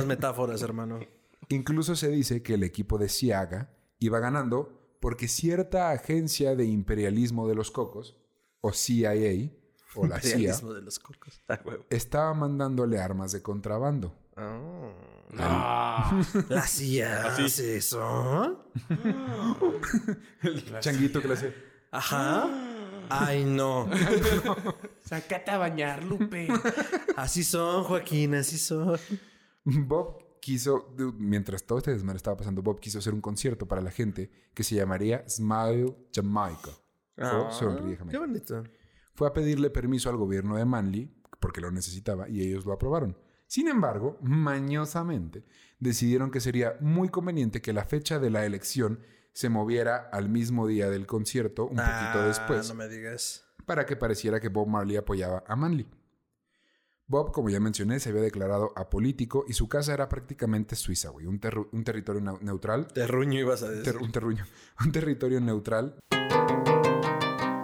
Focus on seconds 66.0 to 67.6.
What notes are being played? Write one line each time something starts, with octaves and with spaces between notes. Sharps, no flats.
C3 G#4
D#3 B3 D4
C3
D#3 B3 D4
C3 C5
G3 C4 D#4
C3 D5
G3 C4 D#4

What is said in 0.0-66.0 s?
metáforas, hermano. Incluso se dice que el equipo de Siaga iba ganando porque cierta agencia de imperialismo de los cocos, o CIA, o la CIA, de los cocos. estaba mandándole armas de contrabando. Ah. ¿La CIA hace eso? El changuito que le hace. Ajá. Ay, no. Sácate a bañar, Lupe. Así son, Joaquín, así son. Bob quiso, mientras todo este desmadre estaba pasando, Bob quiso hacer un concierto para la gente que se llamaría Smile Jamaica. Ah, Sonríe Jamaica. Qué bonito. Fue a pedirle permiso al gobierno de Manly, porque lo necesitaba, y ellos lo aprobaron. Sin embargo, mañosamente, decidieron que sería muy conveniente que la fecha de la elección se moviera al mismo día del concierto, un poquito ah, después. No me digas. Para que pareciera que Bob Marley apoyaba a Manly. Bob, como ya mencioné, se había declarado apolítico y su casa era prácticamente Suiza, güey. Un, territorio neutral. Terruño ibas a decir. un terruño. Un territorio neutral